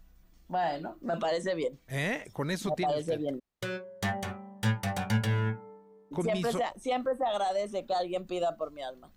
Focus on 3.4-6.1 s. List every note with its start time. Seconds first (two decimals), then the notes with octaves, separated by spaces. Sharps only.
3.63 F#3
4.03 G2
4.23 F#2
4.63 A2
4.83 G2
4.96 F#2
5.10 A2
5.24 A2